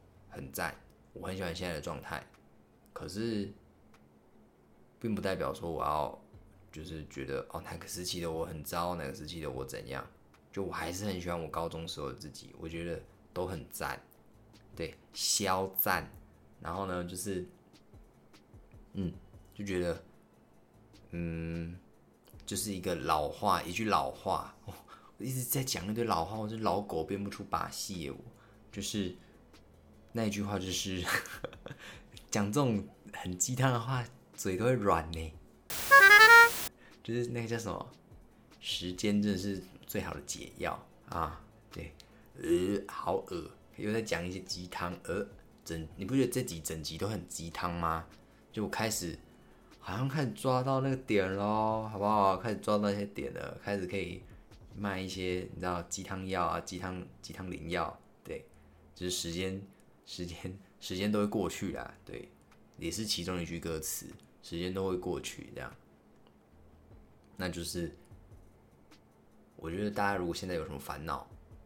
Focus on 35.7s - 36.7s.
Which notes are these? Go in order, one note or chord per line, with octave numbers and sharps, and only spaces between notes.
C#5
G4
G#4
A4
A#4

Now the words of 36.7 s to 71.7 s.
就是那个叫什么，时间真的是最好的解药啊！对，呃，好恶，又在讲一些鸡汤，呃，整你不觉得这几整集都很鸡汤吗？就开始好像开始抓到那个点喽，好不好？开始抓到那些点了，开始可以卖一些你知道鸡汤药啊，鸡汤鸡汤灵药，对，就是时间时间时间都会过去啦，对，也是其中一句歌词，时间都会过去这样。那就是，我觉得大家如果现在有什么烦恼，